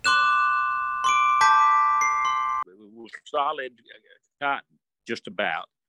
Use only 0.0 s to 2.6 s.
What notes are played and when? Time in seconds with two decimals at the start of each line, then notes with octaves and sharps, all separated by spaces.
0.04 C6 D6 F#6 E7
1.04 C6 D6 D7
1.41 A5 D6 G6 B6
2.01 C7
2.25 C6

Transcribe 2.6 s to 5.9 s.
we was solid cotton, just about